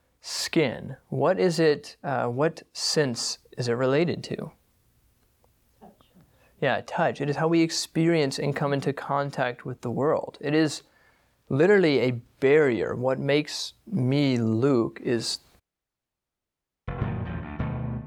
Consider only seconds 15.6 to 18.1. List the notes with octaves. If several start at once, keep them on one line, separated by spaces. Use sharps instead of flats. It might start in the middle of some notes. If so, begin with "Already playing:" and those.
F1
F#2 A#2 D#3 F3
A1 E2 A#2 F3
D2
D2 B2 D#3 A3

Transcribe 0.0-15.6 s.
skin. What is it? Uh, what sense is it related to? Touch. Yeah, touch. It is how we experience and come into contact with the world. It is literally a barrier. What makes me Luke is